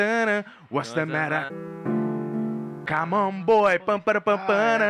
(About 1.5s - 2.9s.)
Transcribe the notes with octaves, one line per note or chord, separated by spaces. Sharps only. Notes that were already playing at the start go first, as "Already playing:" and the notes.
Already playing: E3 G3
D3 F3 A3
A3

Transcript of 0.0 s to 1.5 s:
What's the matter?